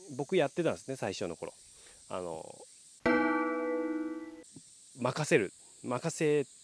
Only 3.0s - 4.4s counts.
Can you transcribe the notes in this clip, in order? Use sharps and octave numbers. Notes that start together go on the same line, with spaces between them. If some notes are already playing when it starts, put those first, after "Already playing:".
B3 D#4 E4 B4 B6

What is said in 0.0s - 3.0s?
僕やってたんですね最初の頃。あの